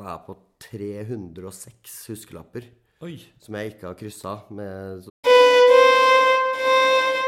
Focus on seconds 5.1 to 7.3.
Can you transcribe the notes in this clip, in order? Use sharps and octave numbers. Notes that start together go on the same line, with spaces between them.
B4
C5
C5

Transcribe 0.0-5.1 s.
den er på 306 huskelapper Oi. som jeg ikke har kryssa. Med,